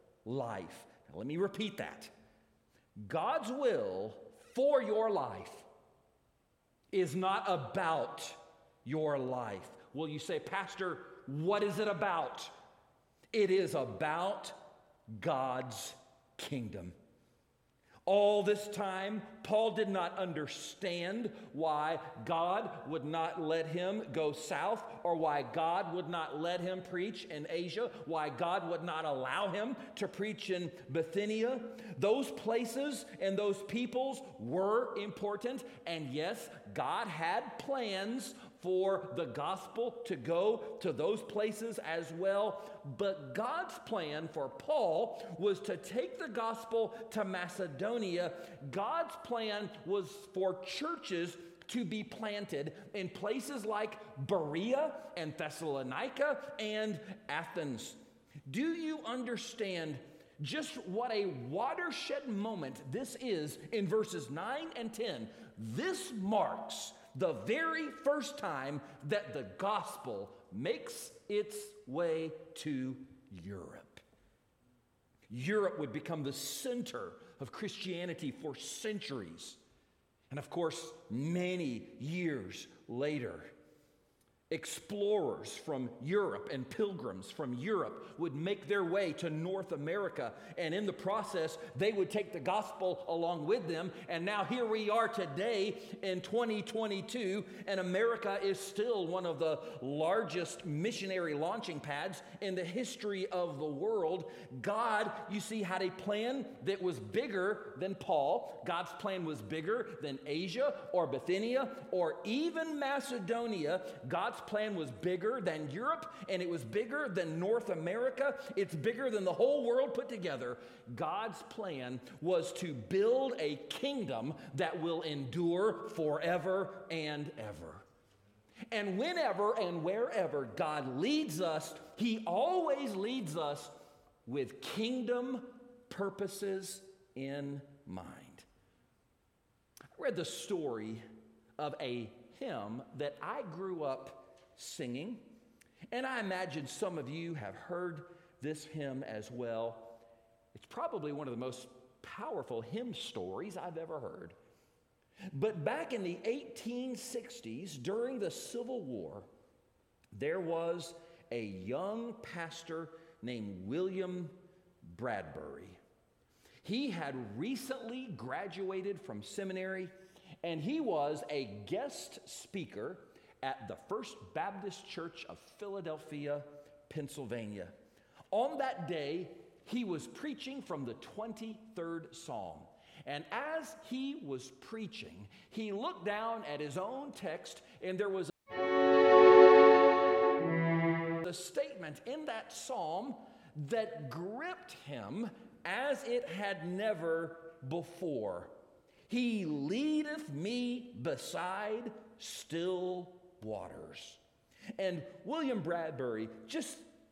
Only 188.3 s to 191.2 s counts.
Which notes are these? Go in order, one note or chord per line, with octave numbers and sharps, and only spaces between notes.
C#4 F#4 A4 C#5
E3